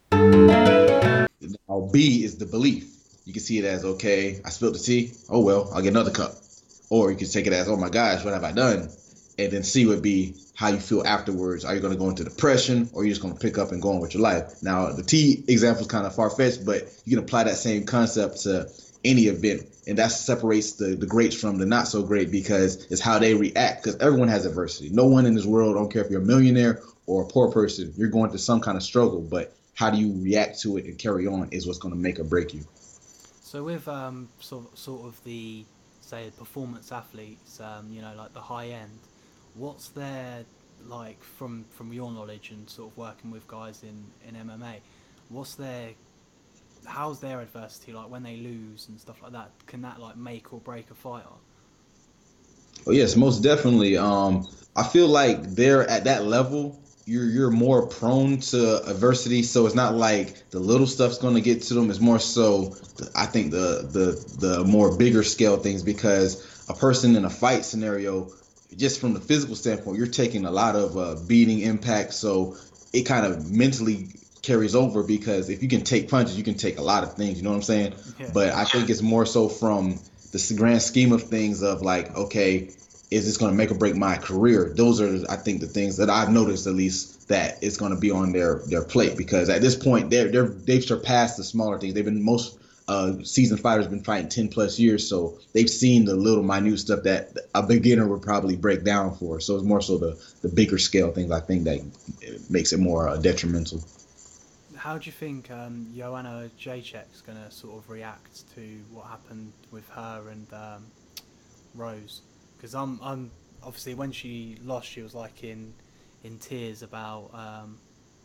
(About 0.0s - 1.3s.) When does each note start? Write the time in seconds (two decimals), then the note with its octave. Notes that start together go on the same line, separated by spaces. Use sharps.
0.12 G2 A4
0.32 F2
0.48 A#3 D4 E4
0.65 E4 B4
0.88 C#4
1.02 B2 A3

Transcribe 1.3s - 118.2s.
Now, B is the belief. You can see it as okay, I spilled the tea. Oh well, I'll get another cup. Or you can take it as oh my gosh, what have I done? And then C would be how you feel afterwards. Are you going to go into depression, or are you just going to pick up and go on with your life? Now, the tea example is kind of far fetched, but you can apply that same concept to any event, and that separates the the greats from the not so great because it's how they react. Because everyone has adversity. No one in this world, don't care if you're a millionaire or a poor person, you're going through some kind of struggle, but how do you react to it and carry on is what's going to make or break you. So with um, sort sort of the say performance athletes, um, you know, like the high end, what's their like from from your knowledge and sort of working with guys in in MMA, what's their how's their adversity like when they lose and stuff like that? Can that like make or break a fighter? Oh yes, most definitely. Um, I feel like they're at that level you're you're more prone to adversity. So it's not like the little stuff's going to get to them. It's more so i think the the the more bigger scale things because a person in a fight scenario just from the physical standpoint you're taking a lot of uh, beating impact. So it kind of mentally carries over because if you can take punches you can take a lot of things you know what i'm saying? Yeah. but i think it's more so from the grand scheme of things of like okay is this going to make or break my career? Those are, I think, the things that I've noticed at least that is going to be on their their plate because at this point they're they're they've surpassed the smaller things. They've been most uh, seasoned fighters been fighting ten plus years, so they've seen the little minute stuff that a beginner would probably break down for. So it's more so the the bigger scale things I think that makes it more uh, detrimental. how do you think um, Joanna Jędrzejczyk's going to sort of react to what happened with her and um, Rose? Because I'm, I'm obviously when she lost, she was like in in tears about um,